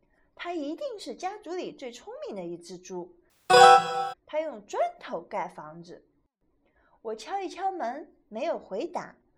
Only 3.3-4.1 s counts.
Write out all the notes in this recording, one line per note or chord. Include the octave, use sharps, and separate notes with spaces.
F#4 B4 C#5 E5 G5